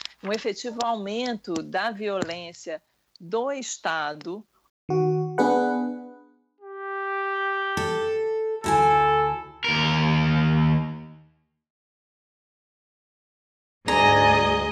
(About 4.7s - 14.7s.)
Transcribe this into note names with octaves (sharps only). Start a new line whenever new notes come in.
D#3 F#4
B3 D4 G#4 B4 F#5
G4
A4
D2 E4 A4 G#5
D#2 A#4
D2 G#2 G#4 D5 D#5 G#5 A#5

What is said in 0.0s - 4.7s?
um efetivo aumento da violência do Estado